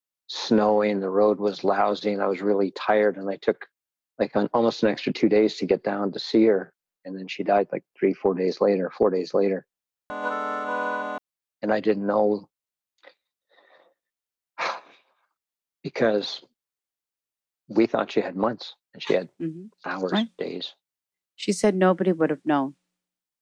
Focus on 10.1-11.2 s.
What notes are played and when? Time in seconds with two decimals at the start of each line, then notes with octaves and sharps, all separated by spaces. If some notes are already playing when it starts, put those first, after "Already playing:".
Already playing: G#3 B3 D4
10.24 B4
10.30 A4
10.68 B4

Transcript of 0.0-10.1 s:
snowing. The road was lousy, and I was really tired. And I took like an, almost an extra two days to get down to see her. And then she died like three, four days later, four days later.